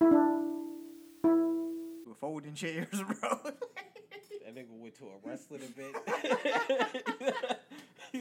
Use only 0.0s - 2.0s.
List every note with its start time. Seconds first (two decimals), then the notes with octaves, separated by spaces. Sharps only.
0.01 E4
0.11 D4
1.24 E4